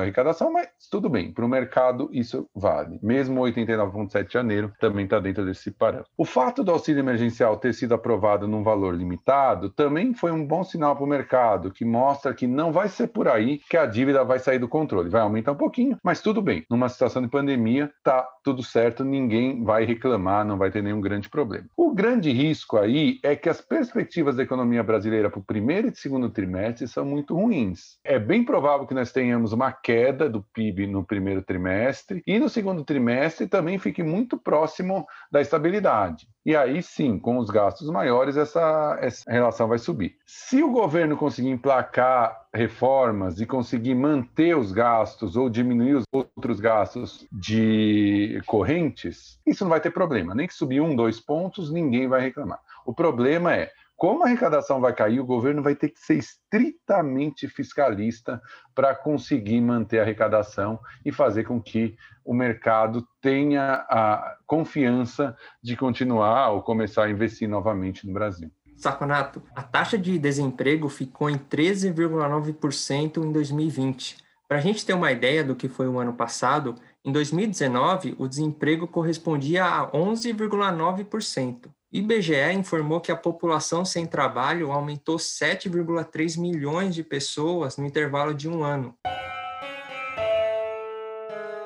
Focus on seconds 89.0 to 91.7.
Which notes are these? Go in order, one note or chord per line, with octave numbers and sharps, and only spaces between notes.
C4 F#5
C#4
C4
A3 E5
G#3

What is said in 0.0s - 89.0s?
arrecadação, mas tudo bem, para o mercado isso vale. Mesmo 89,7 de janeiro também está dentro desse parâmetro. O fato do auxílio emergencial ter sido aprovado num valor limitado também foi um bom sinal para o mercado, que mostra que não vai ser por aí que a dívida vai sair do controle. Vai aumentar um pouquinho, mas tudo bem. Numa situação de pandemia, tá tudo certo, ninguém vai reclamar, não vai ter nenhum grande problema. O grande risco aí é que as perspectivas da economia brasileira para o primeiro e segundo trimestre são muito ruins. É bem provável que nós tenhamos uma queda do PIB no primeiro trimestre e no segundo trimestre também fique muito próximo da estabilidade. E aí sim, com os gastos maiores, essa, essa relação vai subir. Se o governo conseguir emplacar reformas e conseguir manter os gastos ou diminuir os outros gastos de correntes, isso não vai ter problema. Nem que subir um, dois pontos, ninguém vai reclamar. O problema é como a arrecadação vai cair, o governo vai ter que ser estritamente fiscalista para conseguir manter a arrecadação e fazer com que o mercado tenha a confiança de continuar ou começar a investir novamente no Brasil. Saconato, a taxa de desemprego ficou em 13,9% em 2020. Para a gente ter uma ideia do que foi o ano passado, em 2019 o desemprego correspondia a 11,9%. IBGE informou que a população sem trabalho aumentou 7,3 milhões de pessoas no intervalo de um ano.